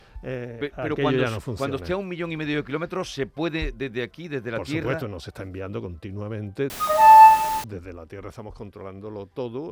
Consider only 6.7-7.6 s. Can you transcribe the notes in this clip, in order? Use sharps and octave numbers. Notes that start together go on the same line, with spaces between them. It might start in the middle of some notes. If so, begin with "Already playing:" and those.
D#6
D#5
A5